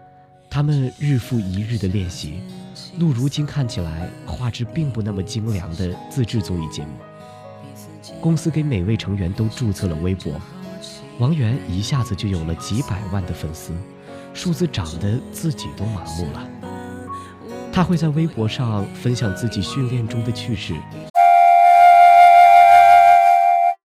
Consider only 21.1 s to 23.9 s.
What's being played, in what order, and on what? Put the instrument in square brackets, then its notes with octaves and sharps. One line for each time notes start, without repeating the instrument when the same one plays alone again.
[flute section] F5 G5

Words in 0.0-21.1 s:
他们日复一日的练习，录如今看起来画质并不那么精良的自制综艺节目。公司给每位成员都注册了微博，王源一下子就有了几百万的粉丝，数字涨得自己都麻木了。他会在微博上分享自己训练中的趣事，